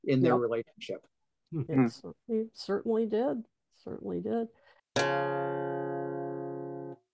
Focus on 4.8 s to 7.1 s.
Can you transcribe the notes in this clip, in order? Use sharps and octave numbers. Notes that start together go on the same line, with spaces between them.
C#3 F3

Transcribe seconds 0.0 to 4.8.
in their Yep. relationship. It certainly, certainly did. Certainly did.